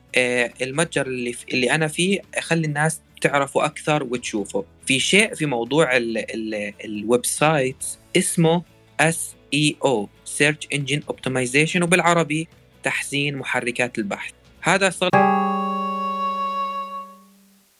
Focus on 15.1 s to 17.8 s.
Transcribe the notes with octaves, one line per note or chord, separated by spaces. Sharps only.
G3 G#4 C#5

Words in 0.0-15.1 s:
المتجر اللي اللي أنا فيه اخلي الناس تعرفه أكثر وتشوفه. في شيء في موضوع ال website اسمه SEO search engine optimization وبالعربي تحسين محركات البحث. هذا صار